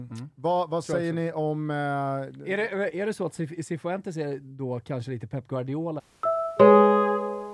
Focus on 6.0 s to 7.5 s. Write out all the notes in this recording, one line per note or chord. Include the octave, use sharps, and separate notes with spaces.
E5 E6
G#3 G#4 B4 C#5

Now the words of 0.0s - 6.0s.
Vad, vad Tror jag säger ni om... Eh, Är det, är det så att Cif- Cifuentes är då kanske lite Pep Guardiola